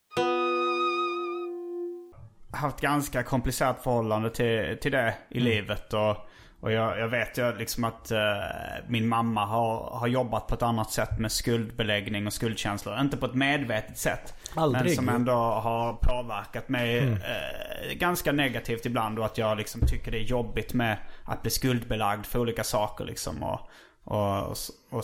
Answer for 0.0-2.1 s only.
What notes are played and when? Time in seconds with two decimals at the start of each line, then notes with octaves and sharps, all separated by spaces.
0.17 B3 F4 D#6